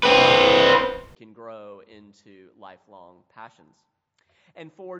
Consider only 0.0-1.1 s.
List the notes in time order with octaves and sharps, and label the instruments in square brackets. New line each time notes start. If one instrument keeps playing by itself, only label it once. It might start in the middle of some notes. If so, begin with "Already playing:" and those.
[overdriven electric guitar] C4 B4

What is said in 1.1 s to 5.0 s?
can grow into lifelong passions. And for